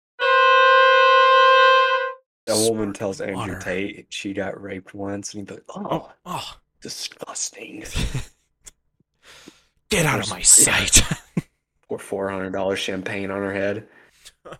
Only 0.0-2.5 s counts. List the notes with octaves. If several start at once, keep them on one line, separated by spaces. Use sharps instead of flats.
B4 C5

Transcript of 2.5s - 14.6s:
a woman tells Andrew water. Tate she got raped once, and he's like, "Oh, Oh, oh, disgusting." get out of my sight. Pour four hundred dollars champagne on her head.